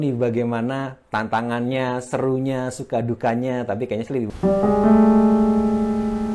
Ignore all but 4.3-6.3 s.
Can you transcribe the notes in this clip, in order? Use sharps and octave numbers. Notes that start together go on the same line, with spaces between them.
G3
G#3
A3